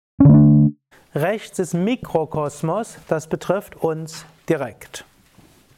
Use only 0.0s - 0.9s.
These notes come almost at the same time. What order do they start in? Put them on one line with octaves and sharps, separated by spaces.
C#4 D3 A3 D4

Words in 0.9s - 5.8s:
Rechts ist Mikrokosmos, das betrifft uns direkt.